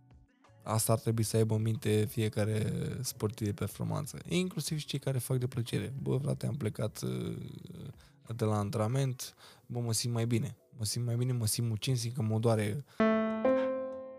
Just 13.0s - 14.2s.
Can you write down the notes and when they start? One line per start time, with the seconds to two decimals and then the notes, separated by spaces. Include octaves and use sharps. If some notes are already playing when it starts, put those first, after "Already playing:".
Already playing: A3
13.45 C4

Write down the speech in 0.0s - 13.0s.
asta ar trebui să aibă în minte fiecare sportiv de performanță. Inclusiv și cei care fac de plăcere. Bă, frate, am plecat uh, de la antrenament, bă, mă simt mai bine. Mă simt mai bine, mă simt mucin, simt că mă doare,